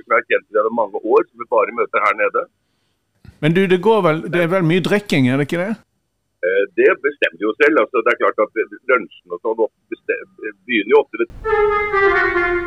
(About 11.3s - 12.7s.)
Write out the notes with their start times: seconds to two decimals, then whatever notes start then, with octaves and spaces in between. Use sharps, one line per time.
11.45 A4
11.50 G#4
11.70 G#4
11.92 G4
12.05 F4
12.13 F#4
12.34 F4